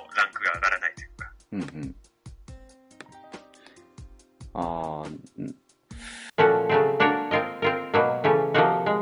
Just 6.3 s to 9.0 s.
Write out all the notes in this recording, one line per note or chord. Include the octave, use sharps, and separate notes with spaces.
A#2 F3 A3 C#4 F#4
C#3 F#3 A3 C4
A#3 D4 F#4 A#4 C#5
C4 F4 A#4 D#5
C4 F4 A#4
B2 F#3 A#3
C#3 E3 A3 C#4
C3 F3 A#3 D#4 F#4
G#3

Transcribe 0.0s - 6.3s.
ランクが上がらないというか。うんうん。あーうん